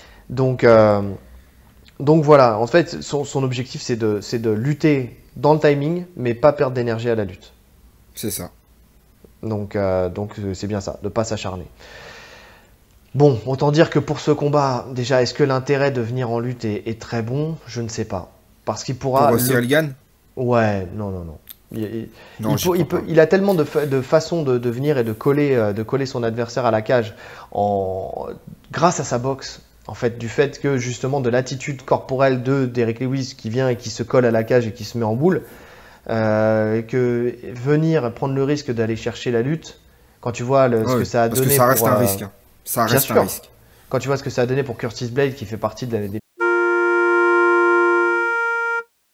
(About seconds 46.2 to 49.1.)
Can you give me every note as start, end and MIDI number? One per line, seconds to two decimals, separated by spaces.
46.40 48.31 65
46.40 48.79 70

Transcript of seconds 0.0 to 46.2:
Donc, donc voilà, en fait, son, objectif c'est de, de, lutter dans le timing, mais pas perdre d'énergie à la lutte. C'est ça. Donc, euh, donc euh, c'est bien ça, de pas s'acharner. Bon, autant dire que pour ce combat, déjà, est-ce que l'intérêt de venir en lutte est, très bon? Je ne sais pas. Parce qu'il pourra. Pour le... Ouais, non, non, non. Il, peut, il, a tellement de, de façons de, de, venir et de coller, euh, de coller son adversaire à la cage en, grâce à sa boxe. En fait, du fait que justement de l'attitude corporelle de Derek Lewis qui vient et qui se colle à la cage et qui se met en boule, euh, que venir prendre le risque d'aller chercher la lutte, quand tu vois ce que ça a donné. ça reste un euh, risque. Hein. Ça reste un risque. Quand tu vois ce que ça a donné pour Curtis Blade, qui fait partie des